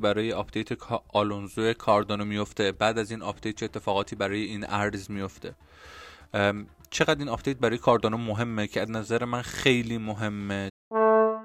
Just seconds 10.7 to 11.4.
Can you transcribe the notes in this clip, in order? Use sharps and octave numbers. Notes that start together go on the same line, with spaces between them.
A3